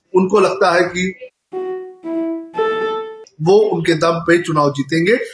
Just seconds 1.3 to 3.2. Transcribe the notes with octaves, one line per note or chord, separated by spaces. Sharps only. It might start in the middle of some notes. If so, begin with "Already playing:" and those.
F#4
E4
A4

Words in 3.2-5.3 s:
वो उनके दम पे चुनाव जीतेंगे